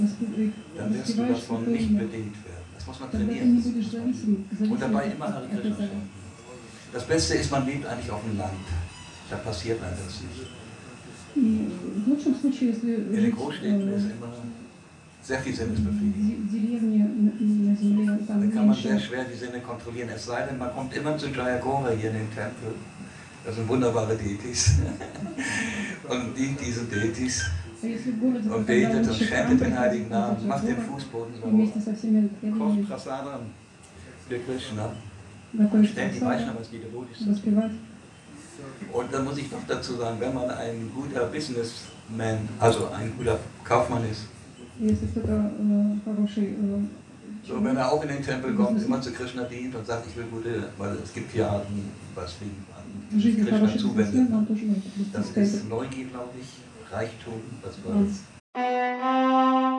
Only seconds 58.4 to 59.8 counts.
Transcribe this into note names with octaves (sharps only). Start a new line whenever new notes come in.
B3
C4